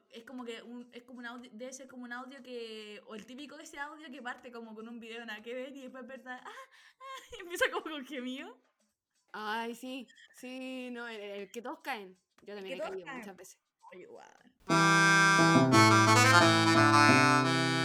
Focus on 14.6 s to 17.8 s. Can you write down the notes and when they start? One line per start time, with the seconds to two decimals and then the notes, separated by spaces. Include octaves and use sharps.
14.70 E3 G3
15.38 E3
15.55 C3
15.72 A2 A3
15.90 G3
16.07 A2 A3
16.15 B3
16.24 C4
16.32 F3
16.40 A2 E3
16.65 E3
16.75 A2 D3
16.92 D3
17.09 C3
17.44 E3